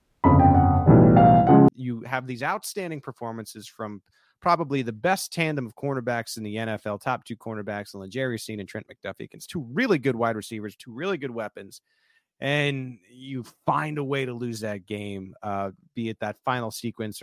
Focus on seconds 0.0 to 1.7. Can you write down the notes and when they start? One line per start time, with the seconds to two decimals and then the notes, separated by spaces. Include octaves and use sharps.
0.24 G1 F2 C#3 B5
0.39 G5
0.54 F#5
0.86 B1 A2 E3 G3
1.16 F5
1.47 C#3 F3 G#3 F#5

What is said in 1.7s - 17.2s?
You have these outstanding performances from probably the best tandem of cornerbacks in the NFL, top two cornerbacks, and Jerry Seen and Trent McDuffie against two really good wide receivers, two really good weapons. And you find a way to lose that game, uh, be it that final sequence